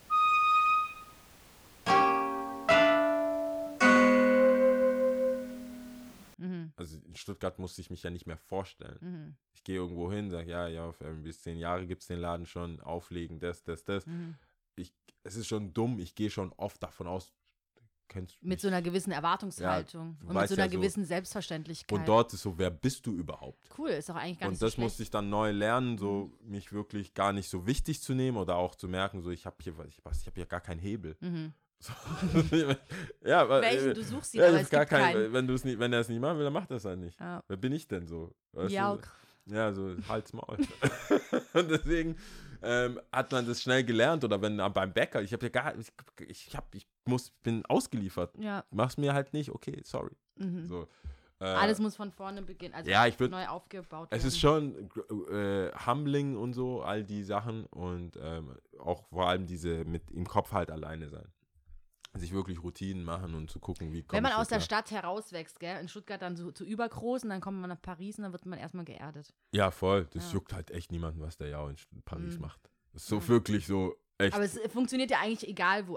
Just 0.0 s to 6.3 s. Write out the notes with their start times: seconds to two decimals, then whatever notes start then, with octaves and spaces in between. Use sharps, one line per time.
0.10 D#6
1.86 A#3 C#4 G4
2.69 D4 B4 E5 F5
3.81 G#3 B3 F#4 C5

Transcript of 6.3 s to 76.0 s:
Mhm. Also in Stuttgart musste ich mich ja nicht mehr vorstellen. Mhm. Ich gehe irgendwo hin, sage, ja, ja, bis zehn Jahre gibt es den Laden schon, auflegen, das, das, das. Mhm. Ich, es ist schon dumm, ich gehe schon oft davon aus, Mit mich. so einer gewissen Erwartungshaltung du und mit so einer ja so- gewissen Selbstverständlichkeit. Und dort ist so, wer bist du überhaupt? cool, ist doch eigentlich nicht Und so das schlecht. musste ich dann neu lernen, so mich wirklich gar nicht so wichtig zu nehmen oder auch zu merken, so ich habe hier, ich, ich habe hier gar keinen Hebel. Mhm. So. ja, aber, Welchen? äh, Du suchst ihn, ja, aber es gar keinen, keinen. wenn du es nicht, wenn er es nicht machen will, dann macht er es halt nicht. Ja. Wer bin ich denn so? Weißt Ja, du? Ja, so Hals Maul. und deswegen ähm, hat man das schnell gelernt oder wenn beim Bäcker, ich habe ja gar, ich, ich hab, ich muss, bin ausgeliefert. ja. Mach's mir halt nicht, okay, sorry. Mhm. So. Äh, Alles muss von vorne beginnen. Also ja, ich würd- neu aufgebaut es werden. ist schon äh, humbling und so, all die Sachen und ähm, auch vor allem diese mit im Kopf halt alleine sein. Sich wirklich Routinen machen und zu gucken, wie kommt Wenn man aus der Stadt herauswächst, gell, in Stuttgart dann so zu übergroß und dann kommt man nach Paris und dann wird man erstmal geerdet. Ja, voll. Das Ja. juckt halt echt niemanden, was der ja in Paris Mhm. macht. Das ist so wirklich so echt. Aber es funktioniert ja eigentlich egal wo.